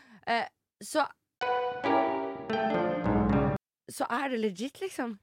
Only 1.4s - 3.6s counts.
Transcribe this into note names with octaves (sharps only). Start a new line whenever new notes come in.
B4 F#5
C#4 E4 G4 A#4
A3 G5
F3 D4
B1 G#2
C#3 G3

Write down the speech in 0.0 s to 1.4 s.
Eh, så,